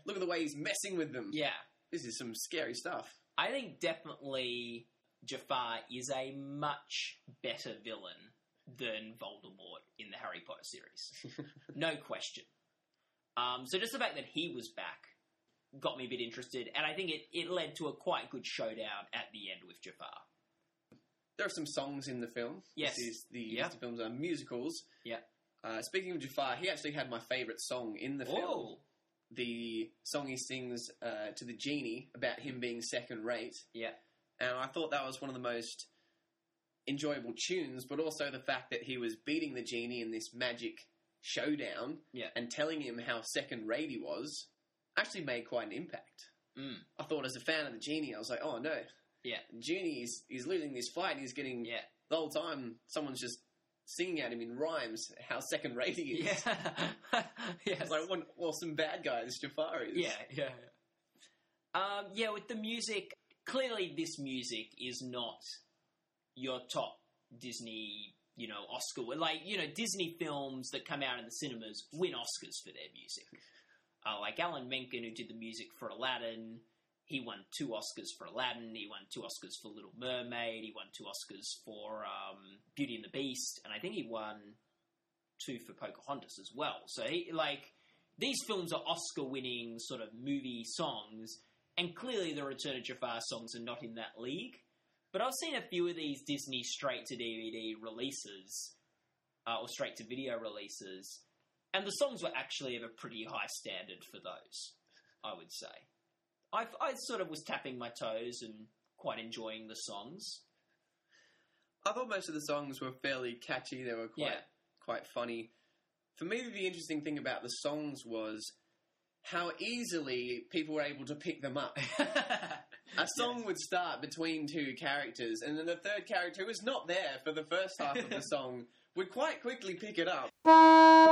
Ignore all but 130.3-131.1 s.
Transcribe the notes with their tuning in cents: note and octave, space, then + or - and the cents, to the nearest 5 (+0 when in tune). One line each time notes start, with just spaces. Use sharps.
E4 -45